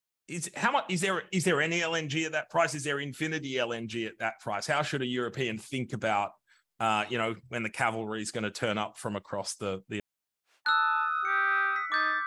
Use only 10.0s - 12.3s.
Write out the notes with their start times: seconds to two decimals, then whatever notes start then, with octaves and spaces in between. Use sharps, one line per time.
10.66 A5 D#6 E6 F#6
11.25 G4 C#7
11.76 B6
11.92 D#4 D6 G6 A6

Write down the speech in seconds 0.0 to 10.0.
is how much is there is there any LNG at that price? Is there infinity LNG at that price? How should a European think about uh, you know when the cavalry is going to turn up from across the the